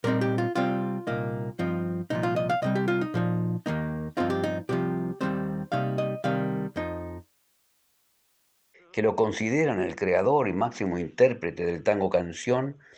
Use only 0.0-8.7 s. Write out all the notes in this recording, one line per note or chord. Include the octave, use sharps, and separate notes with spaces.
A#2 G3 C4 D#4 A#4
G4
F4
C3 G3 C4 F4
C2 A#2 A#3 D#4
G2 F3 C4 D#4
C2 A#2 F3 D#4
F4
D#5
F5
C2 C3 G3 D#5
G4
F4
D#4
A#2 F3 D#4
D#2 D#3 A#3 D#4
G2 F3 C4 D#4 F4
G4
D#4
C2 C3 F3 G4
D#2 D#3 G3 C4 C5
C3 G3 A#3 D#4 F5
D#5
C2 C3 D#3 G3 F5
F2 F3 D#4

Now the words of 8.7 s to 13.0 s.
que lo consideran el creador y máximo intérprete del tango canción